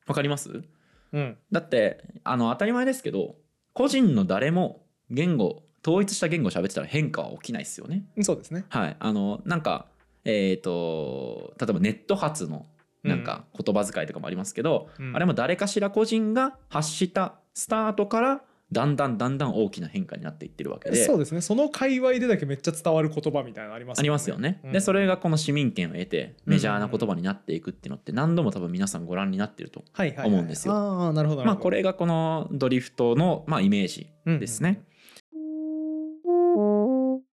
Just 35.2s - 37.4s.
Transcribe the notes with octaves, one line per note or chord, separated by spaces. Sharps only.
D#4
F4
G#3
C4